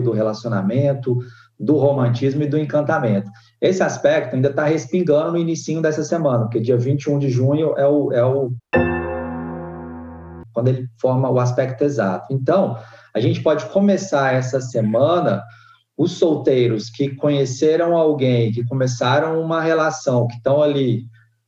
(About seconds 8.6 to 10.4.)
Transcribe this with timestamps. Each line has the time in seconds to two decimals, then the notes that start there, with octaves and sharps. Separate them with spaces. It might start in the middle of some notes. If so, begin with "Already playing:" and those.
8.73 E2 F4 C5 A6 E7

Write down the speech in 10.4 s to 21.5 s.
quando ele forma o aspecto exato. Então, a gente pode começar essa semana os solteiros que conheceram alguém, que começaram uma relação, que estão ali